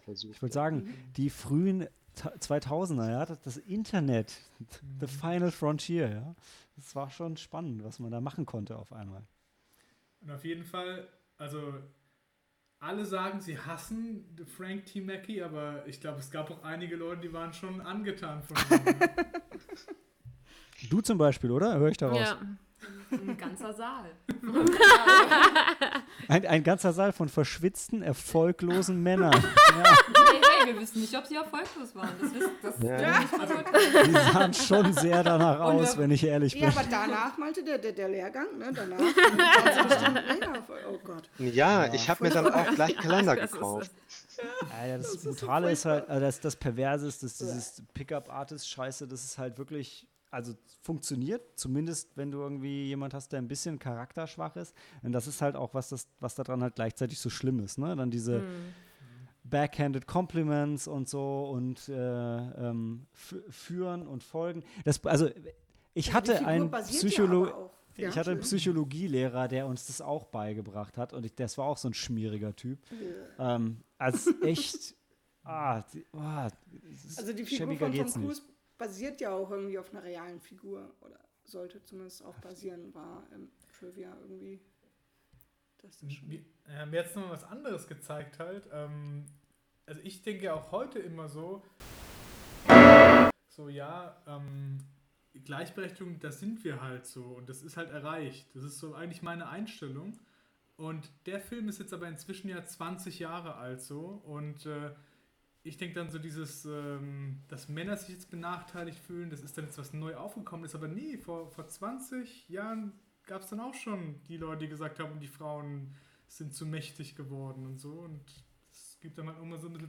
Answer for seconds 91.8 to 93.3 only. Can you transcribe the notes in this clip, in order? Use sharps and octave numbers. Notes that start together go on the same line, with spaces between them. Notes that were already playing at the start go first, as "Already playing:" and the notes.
F#1 F2 B2 D4 C#5 E5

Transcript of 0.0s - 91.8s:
versucht. Ich wollte sagen, die frühen ta- 2000er, ja, das, das Internet, the final frontier, ja. Das war schon spannend, was man da machen konnte auf einmal. Und auf jeden Fall, also alle sagen, sie hassen Frank T. Mackey, aber ich glaube, es gab auch einige Leute, die waren schon angetan von ihm. Du zum Beispiel, oder? Höre ich daraus? Ja. Ein ganzer Saal. Ein, ein ganzer Saal von verschwitzten, erfolglosen Männern. Hey, hey, wir wissen nicht, ob sie erfolglos waren. Das, wissen, das Ja. wir. Die sahen schon sehr danach Und, aus, äh, wenn ich ehrlich bin. Ja, aber danach malte der, der, der Lehrgang, ne? Danach. Oh Gott. Ja, ich habe mir dann auch gleich Kalender das ist- gekauft. Alter, das, Brutale ist halt, also das, das Perverse ist, dass dieses Pickup-Artist-Scheiße, das ist halt wirklich, also funktioniert, zumindest wenn du irgendwie jemand hast, der ein bisschen charakterschwach ist. Und das ist halt auch, was, das, was daran halt gleichzeitig so schlimm ist, ne? Dann diese backhanded Compliments und so und äh, ähm, führen und folgen. Das, also ich hatte einen basiert ja. Ja, ich hatte einen. Psychologielehrer, der uns das auch beigebracht hat und ich, das war auch so ein schmieriger Typ. Ähm, also echt, ah, die, ist- Also die Figur von Tom. Cruise basiert ja auch irgendwie auf einer realen Figur. Oder sollte zumindest auch basieren, war im Trivia irgendwie. Das ist schon. Ja, mir jetzt noch was anderes gezeigt halt. Ähm, also ich denke auch heute immer so,